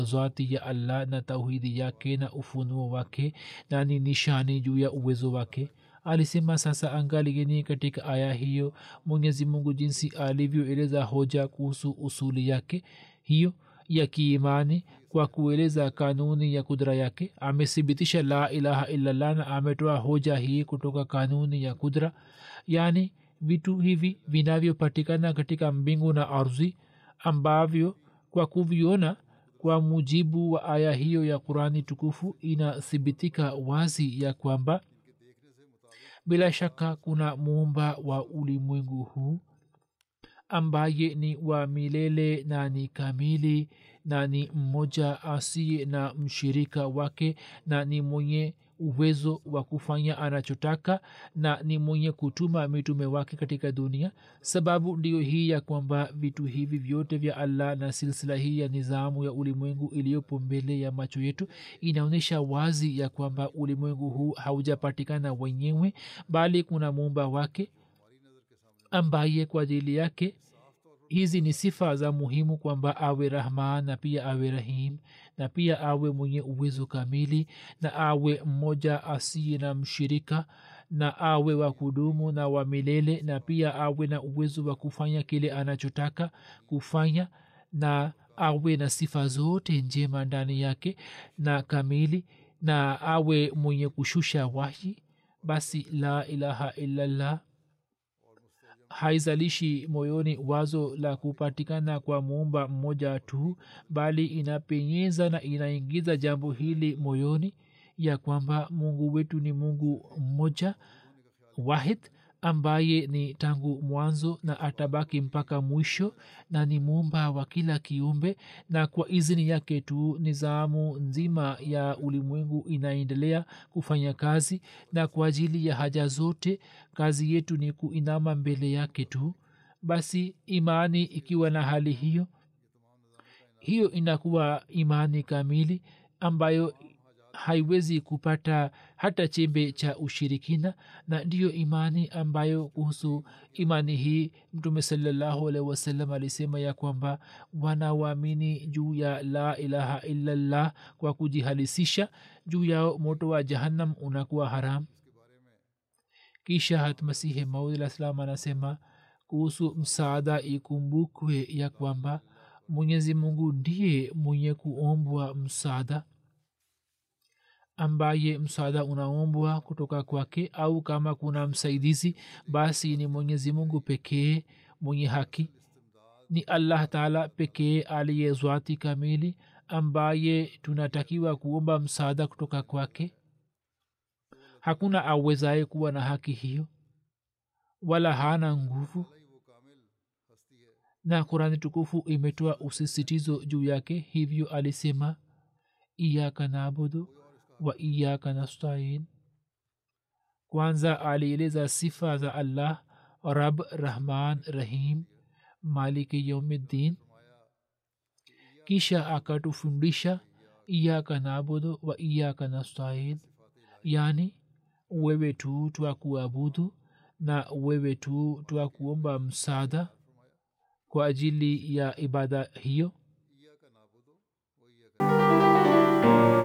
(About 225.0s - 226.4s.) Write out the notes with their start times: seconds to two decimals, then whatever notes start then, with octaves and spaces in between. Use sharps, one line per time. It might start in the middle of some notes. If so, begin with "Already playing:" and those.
Already playing: D3 G3 B3 G4
225.09 A#4
225.19 G4
225.30 E4
225.40 G4
225.55 F#4
225.65 D4
225.72 E4
226.02 A#2 F#3 A#3 C#4
226.13 D4
226.23 C#4